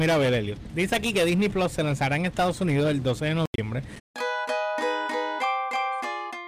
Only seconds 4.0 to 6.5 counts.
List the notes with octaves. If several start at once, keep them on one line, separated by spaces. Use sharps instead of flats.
B4 D#5 G#5
B4 D#5 G#5
D#4 G#4 B4
D#4 G#4 B4
C5 G5 D6
C5 G5 D6
F4 G#4 D5
F4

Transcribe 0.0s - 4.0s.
Mira, a ver. Dice aquí que Disney Plus se lanzará en Estados Unidos el 12 de noviembre